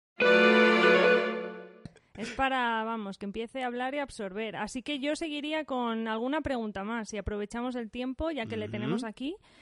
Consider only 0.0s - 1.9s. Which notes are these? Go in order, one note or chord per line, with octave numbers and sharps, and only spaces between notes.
F#3 A3 F4 A4 B4 D5
B4
C#5
B4